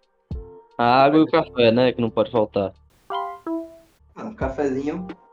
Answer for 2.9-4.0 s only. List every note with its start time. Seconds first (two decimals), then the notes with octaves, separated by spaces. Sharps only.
3.10 G4 F5 B5 C6
3.46 E4